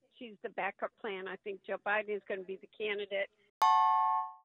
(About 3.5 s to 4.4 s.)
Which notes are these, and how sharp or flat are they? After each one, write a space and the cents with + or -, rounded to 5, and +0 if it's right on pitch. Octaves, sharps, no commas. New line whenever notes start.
F#5 +0 A5 +0 C#6 -40